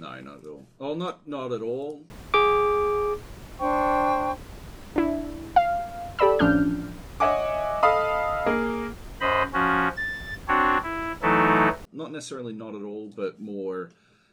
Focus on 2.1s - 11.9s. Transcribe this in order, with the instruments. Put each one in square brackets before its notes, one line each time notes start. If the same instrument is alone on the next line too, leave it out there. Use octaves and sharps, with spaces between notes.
[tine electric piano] G#4 D6
[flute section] D4 C5 G5 C#6
[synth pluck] D4 E4
F5
G4 A4 D5 B5 E6
A1 F3 C#4 D4 F6 G6
[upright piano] C#5 D#5 E5 F#5 G#5 D6
A4 D#5 F5 A5 B5 D#6
A#3 G#4 A#4
[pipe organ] F#2 C5 D#5 B5
F3 C#4 F#4
A6
C4 D4 F#4 C#5
E4
E3 F#3 A3 D#4 E4 A4